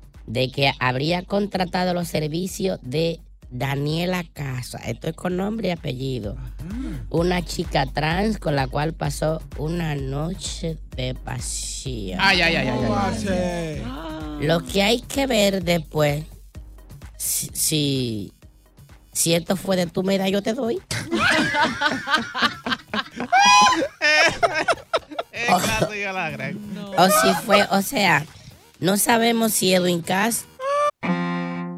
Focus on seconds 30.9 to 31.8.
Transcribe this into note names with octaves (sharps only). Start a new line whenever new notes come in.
F3 C4